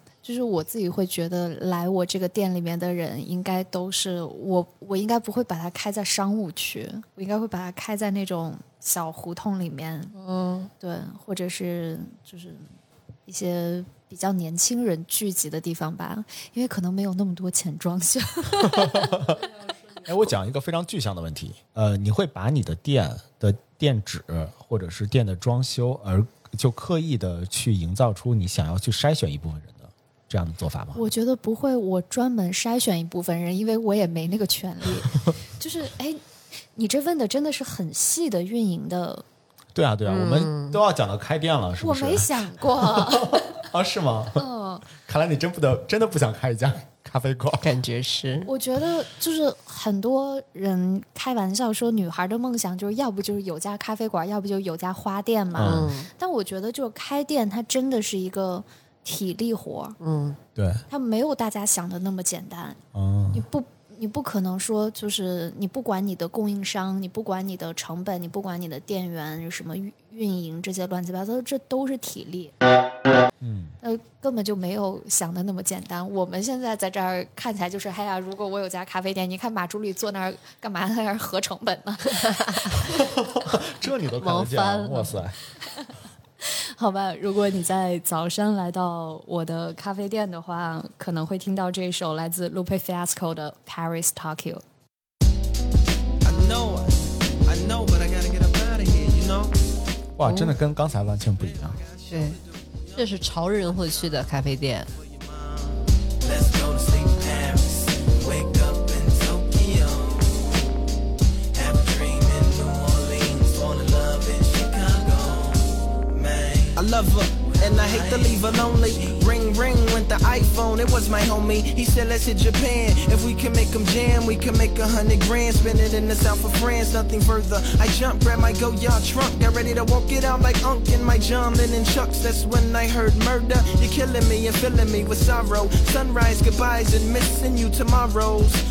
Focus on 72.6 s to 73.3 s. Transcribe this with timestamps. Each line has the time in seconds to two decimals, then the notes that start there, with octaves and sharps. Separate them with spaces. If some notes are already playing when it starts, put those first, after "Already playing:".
72.61 B2
73.05 C3
73.13 B2